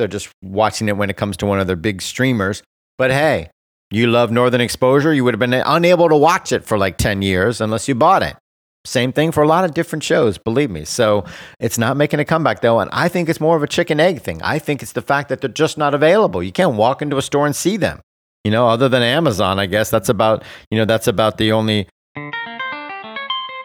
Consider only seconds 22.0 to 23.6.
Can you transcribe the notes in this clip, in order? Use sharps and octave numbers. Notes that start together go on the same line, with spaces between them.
D3
A#4
A#3
C5
D4
G4
A3
C#5
C6
C5